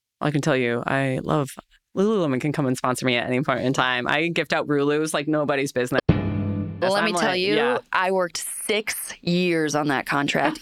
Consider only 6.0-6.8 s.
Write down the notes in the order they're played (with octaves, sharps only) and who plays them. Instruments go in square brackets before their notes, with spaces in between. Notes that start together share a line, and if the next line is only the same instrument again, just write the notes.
[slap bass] G2 E3 G#3 D4